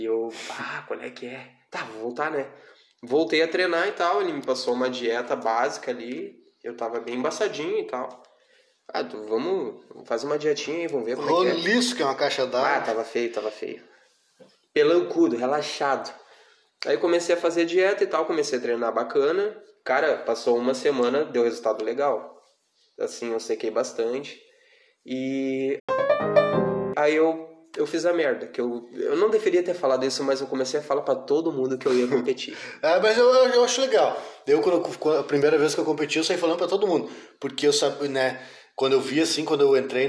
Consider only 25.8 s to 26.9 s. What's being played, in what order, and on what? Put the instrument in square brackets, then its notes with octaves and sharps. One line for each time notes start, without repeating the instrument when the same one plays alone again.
[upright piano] C5
C#5
D5
G#2 D#3 G#3 D#5
D5
E2 B2 G3 C5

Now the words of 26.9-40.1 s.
aí eu eu fiz a merda. Que eu, eu não deveria ter falado isso, mas eu comecei a falar para todo mundo que eu ia competir. é, mas eu, eu acho legal. Eu, quando, a primeira vez que eu competi, eu saí falando para todo mundo. Porque eu sabia, né? Quando eu vi assim, quando eu entrei